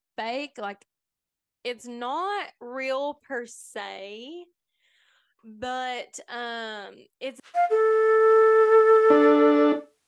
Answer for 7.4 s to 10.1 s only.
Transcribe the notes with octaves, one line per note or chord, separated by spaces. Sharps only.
F5
A4
D4